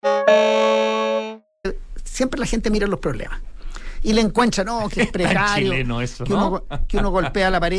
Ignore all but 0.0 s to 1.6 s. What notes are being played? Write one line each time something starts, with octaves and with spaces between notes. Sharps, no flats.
G#3 C#5
A3 D#5